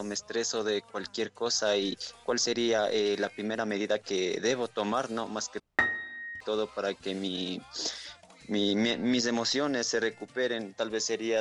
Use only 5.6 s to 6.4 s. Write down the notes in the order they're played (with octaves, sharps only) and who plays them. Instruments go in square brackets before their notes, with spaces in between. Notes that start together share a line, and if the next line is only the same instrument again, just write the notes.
[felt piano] A#6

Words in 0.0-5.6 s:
me estreso de cualquier cosa y cuál sería la primera medida que debo tomar, ¿no? Más que